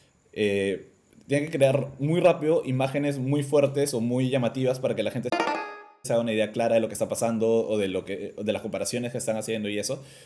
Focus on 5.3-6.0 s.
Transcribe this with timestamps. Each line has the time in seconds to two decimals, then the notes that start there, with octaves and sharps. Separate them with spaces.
5.32 F4
5.40 A#4
5.47 D4
5.55 G#4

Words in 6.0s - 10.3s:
se haga una idea clara de lo que está pasando o de, lo que, de las comparaciones que están haciendo y eso.